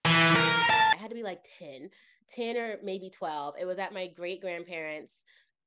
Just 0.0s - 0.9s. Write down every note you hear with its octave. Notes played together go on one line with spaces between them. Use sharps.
E3
A#4
A5